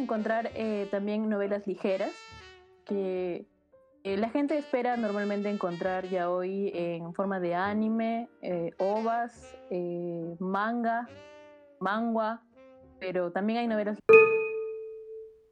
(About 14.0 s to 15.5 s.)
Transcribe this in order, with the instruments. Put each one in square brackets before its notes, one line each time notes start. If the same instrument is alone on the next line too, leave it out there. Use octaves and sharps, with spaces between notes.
[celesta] A4 D#7